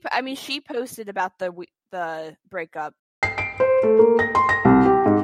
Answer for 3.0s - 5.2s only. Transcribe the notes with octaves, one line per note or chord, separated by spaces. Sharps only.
C7
D7
C5
A3
A#3
A#6
C6
A#6
C2
G4
G#2